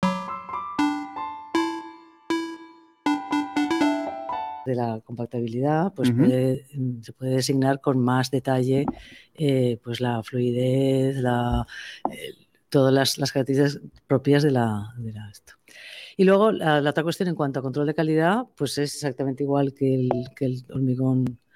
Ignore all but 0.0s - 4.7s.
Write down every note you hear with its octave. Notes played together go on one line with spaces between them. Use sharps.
F#3 B5 D6
C6 E6
C6
B5 D6
D4 G5 B5
A5 C6
E4 A5 C6
E4
D4 G5 B5
D4 G5 B5
D4 F#5 A5
E4
D4 E5 G5
E5 G5
B5
F#5 A5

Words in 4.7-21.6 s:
de la compactabilidad, pues se puede designar con más detalle eh, pues la fluidez, la, todas las, características propias de la, de esto. Y luego la, otra cuestión en cuanto a control de calidad, pues es exactamente igual que el, que el hormigón